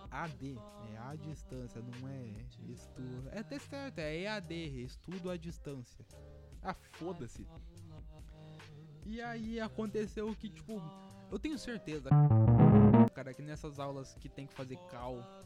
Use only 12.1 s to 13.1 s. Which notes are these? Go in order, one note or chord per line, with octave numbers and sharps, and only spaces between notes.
D3
A2
C#2 A#2
G2 B2 D#3 G#3
D1 A2 C#3 G#3
A#2 A3 A#3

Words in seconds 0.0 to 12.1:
AD. É à distância, não é estudo. É até certo, é EAD, estudo à distância. Ah, foda-se. E aí aconteceu que, tipo. Eu tenho certeza,